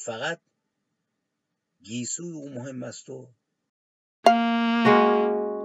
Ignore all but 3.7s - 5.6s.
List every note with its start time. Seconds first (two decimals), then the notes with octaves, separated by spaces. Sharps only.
4.26 A#3 F5
4.85 G#3 C#4 F#4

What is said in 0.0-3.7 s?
فقط گیسوی او مهم است و